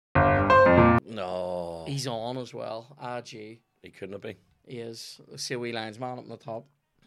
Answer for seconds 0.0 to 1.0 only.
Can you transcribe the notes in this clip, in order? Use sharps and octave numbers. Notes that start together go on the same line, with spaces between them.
G1
G2
C5
F2
A#2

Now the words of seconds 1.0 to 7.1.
no, He's on as well. Gee. he couldn't have been. He is. See a wee linesman up on the top.